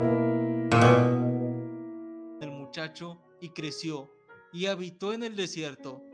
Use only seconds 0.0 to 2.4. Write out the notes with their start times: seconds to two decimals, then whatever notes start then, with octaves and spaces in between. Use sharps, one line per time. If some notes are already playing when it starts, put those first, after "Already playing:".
Already playing: B2 A#3 E4 A#4
0.72 A#2
0.81 B2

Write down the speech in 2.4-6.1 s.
el muchacho y creció, y habitó en el desierto,